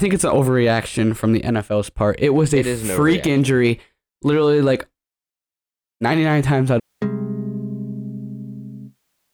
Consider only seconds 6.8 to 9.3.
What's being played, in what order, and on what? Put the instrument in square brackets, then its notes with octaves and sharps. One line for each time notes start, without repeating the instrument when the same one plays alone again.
[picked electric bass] C3 G3 G#3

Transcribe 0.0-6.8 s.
think it's an overreaction from the NFL's part. It was a It freak injury. Literally, like ninety nine times out